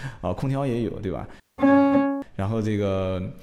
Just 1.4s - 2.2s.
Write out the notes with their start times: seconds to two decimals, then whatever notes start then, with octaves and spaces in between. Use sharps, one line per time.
1.60 C#4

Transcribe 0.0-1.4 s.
啊，空调也有，对吧？